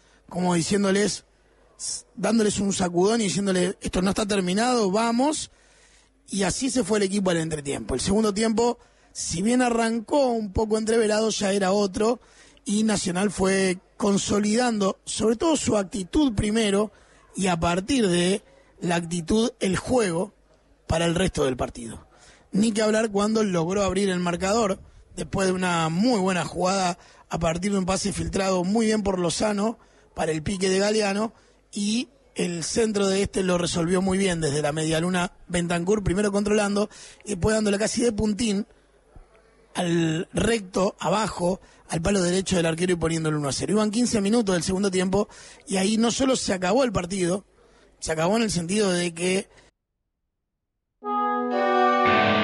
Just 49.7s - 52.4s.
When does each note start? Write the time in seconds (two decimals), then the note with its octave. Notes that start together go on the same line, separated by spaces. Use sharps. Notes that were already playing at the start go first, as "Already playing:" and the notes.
51.05 B3 G#4
51.53 F#4 D5 G5
52.06 G#2 A3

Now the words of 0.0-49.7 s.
como diciéndoles, dándoles un sacudón y diciéndoles, esto no está terminado, vamos, y así se fue el equipo al entretiempo. El segundo tiempo si bien arrancó un poco entreverado, ya era otro y Nacional fue consolidando sobre todo su actitud primero y a partir de la actitud el juego para el resto del partido. Ni que hablar cuando logró abrir el marcador después de una muy buena jugada a partir de un pase filtrado muy bien por Lozano para el pique de Galeano y el centro de este lo resolvió muy bien desde la media luna Bentancur primero controlando y después dándole casi de puntín al recto, abajo, al palo derecho del arquero y poniéndolo 1 a 0. Iban 15 minutos del segundo tiempo y ahí no solo se acabó el partido, se acabó en el sentido de que